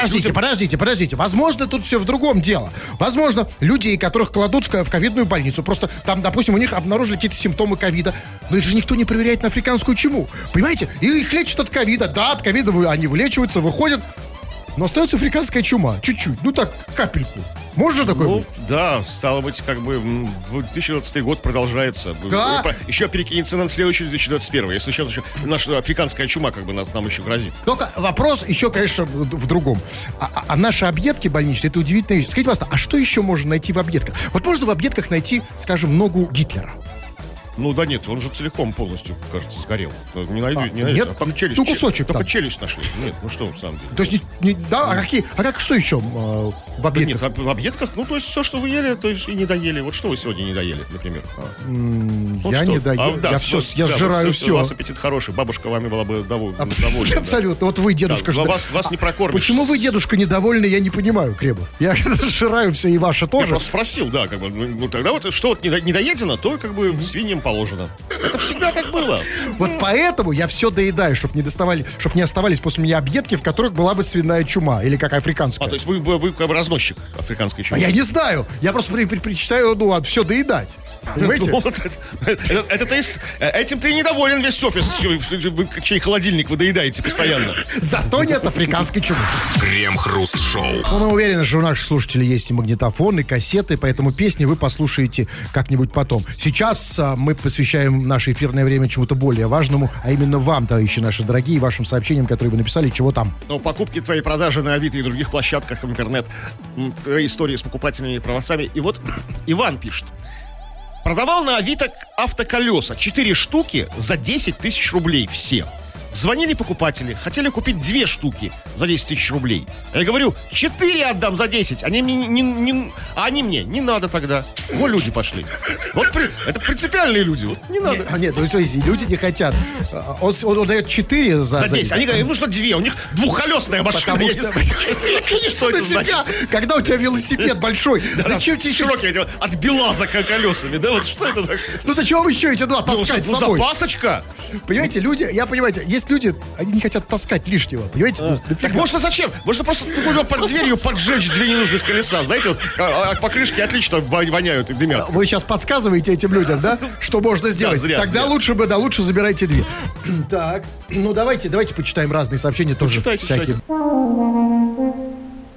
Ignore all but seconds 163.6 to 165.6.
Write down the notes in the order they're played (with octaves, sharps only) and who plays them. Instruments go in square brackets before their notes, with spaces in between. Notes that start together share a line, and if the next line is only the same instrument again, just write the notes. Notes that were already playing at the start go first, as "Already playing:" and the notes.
[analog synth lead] D#4
D4
C4
A#3
A#3
A#3
A#3
C4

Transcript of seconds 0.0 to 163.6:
подождите, подождите, подождите. Возможно, тут все в другом дело. Возможно, людей, которых кладут в, ко- в ковидную больницу, просто там, допустим, у них обнаружили какие-то симптомы ковида, но их же никто не проверяет на африканскую чуму. Понимаете? И их лечат от ковида. Да, от ковида они вылечиваются, выходят. Но остается африканская чума. Чуть-чуть. Ну так, капельку. Же такое Ну, быть? да, стало быть, как бы м, 2020 год продолжается. Да. Еще перекинется на следующий 2021. Если сейчас еще наша африканская чума как бы нас, нам еще грозит. Только вопрос еще, конечно, в в другом. А, а- а наши объедки больничные, это удивительная вещь. Скажите, пожалуйста, а что еще можно найти в объедках? Вот можно в объедках найти, скажем, ногу Гитлера? Ну да нет, он же целиком полностью, кажется, сгорел. Ну, Не найду, А, не найду. нет? А только челюсть. Ну, кусочек Только там. челюсть нашли. Нет, ну что, в самом деле. То есть, не, не- да, а какие, а как, что еще э, в Да объедках? нет, а в объедках, ну, то есть все, что вы ели, то есть и не доели. Вот что вы сегодня не доели, например? А. Ну, я что? не даю, А, да, я все, я да, сжираю вот все. У вас аппетит хороший, бабушка вами была бы довол- Абсолютно, довольна. да. абсолютно. Вот вы, дедушка, Да, вас- вас не А прокормишь. Почему вы, дедушка, недовольны, я не понимаю, Кремов. Я сжираю все, и ваше Я тоже. просто спросил, да, как бы, ну, ну, тогда вот что вот недо- недоедено, то как бы свиньям положено. Это всегда так было. Вот поэтому я все доедаю, чтобы не доставали, чтобы не оставались после меня объедки, в которых была бы свиная чума или как африканская. А, то есть вы, вы, вы как бы разносчик африканской А чумы. я не знаю. Я просто при- при- предпочитаю, ну, все доедать. Понимаете? Ну, вот это- это- ты с- Этим ты недоволен весь офис, вы- чей холодильник вы доедаете постоянно. Зато нет африканской чумы. Крем-хруст-шоу. Но мы уверены, что у наших слушателей есть и магнитофон, и кассеты, поэтому песни вы послушаете как-нибудь потом. Сейчас а, мы посвящаем наше эфирное время чему-то более важному, а именно вам, товарищи наши дорогие, вашим сообщениям, которые вы написали, чего там. Ну, покупки твои, продажи на Авито и других площадках в интернет, истории с покупательными правоцами. И вот Иван пишет. Продавал на Авито автоколеса 4 штуки за 10 тысяч рублей все. Звонили покупатели, хотели купить две штуки за 10 тысяч рублей. Я говорю, 4 отдам за 10. Они мне не, не- а они мне не надо тогда. Вот люди пошли. Вот при- это принципиальные люди. Вот не надо. А нет, ну смотрите, люди не хотят. А, Он, он- он дает 4 за, За 10. Они говорят, ну что две, у них двухколесная машина. Потому что- что это значит? Когда у тебя велосипед большой, зачем тебе эти, от белаза колесами, да? Вот что это такое? Ну зачем еще эти два Ну, таскать с ну, собой? запасочка. Понимаете, люди, я понимаете, есть люди, они не хотят таскать лишнего. Понимаете? Ну, Так можно зачем? Можно просто под дверью поджечь две ненужных колеса. Знаете, вот, а, а покрышки отлично вон- воняют и дымят. Вы сейчас подсказываете этим людям, да, что можно сделать. зря, Тогда зря. лучше бы, да, лучше забирайте две. Так, ну давайте, давайте почитаем разные сообщения тоже Почитайте, всякие читайте.